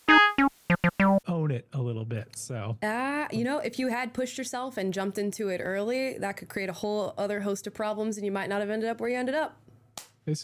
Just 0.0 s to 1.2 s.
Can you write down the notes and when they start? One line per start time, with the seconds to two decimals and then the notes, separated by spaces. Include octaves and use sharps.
0.09 D#4 G#4
0.38 C#4
0.70 F3
0.84 F3
1.00 G3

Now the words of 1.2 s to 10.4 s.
own it a little bit. So Ah, you know, if you had pushed yourself and jumped into it early, that could create a whole other host of problems, and you might not have ended up where you ended up. this